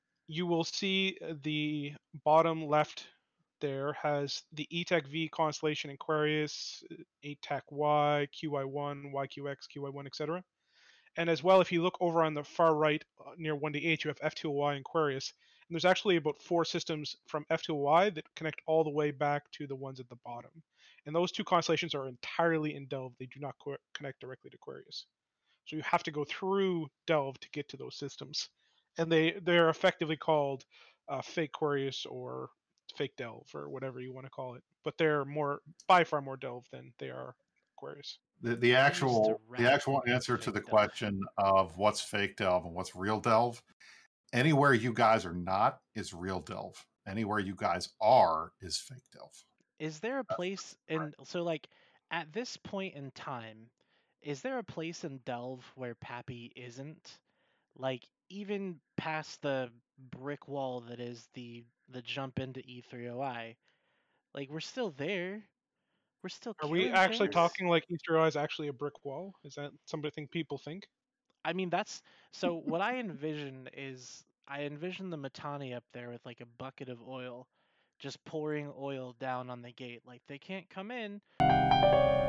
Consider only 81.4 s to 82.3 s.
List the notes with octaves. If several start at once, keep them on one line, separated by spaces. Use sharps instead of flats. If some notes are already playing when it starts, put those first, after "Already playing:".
Already playing: C3 D#3 G3 F5 F#5
G5
G5
D5
C#5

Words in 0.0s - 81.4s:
you will see the bottom left there has the E ETEC V constellation Querious, 8TAC Y, QY1, YQX, QY1, etc. And as well, if you look over on the far right uh, near 1D8, you have F2Y and Querious. And there's actually about four systems from F2Y that connect all the way back to the ones at the bottom. And those two constellations are entirely in Delve. They do not co- connect directly to Querious. So you have to go through Delve to get to those systems, and they they're effectively called uh, fake Querious or fake Delve or whatever you want to call it. But they're more by far more Delve than they are Querious. The, the actual the actual answer to the Delve. question of what's fake delve and what's real delve, anywhere you guys are not is real delve. Anywhere you guys are is fake delve. Is there a uh, place in so like at this point in time, is there a place in Delve where PAPI isn't? Like even past the brick wall that is the the jump into E E3OI, like we're still there. We're still. Are we actually things. talking like Easter Eye is actually a brick wall? Is that something think people think? I mean, that's so. what I envision is I envision the Mittani up there with like a bucket of oil, just pouring oil down on the gate. Like they can't come in,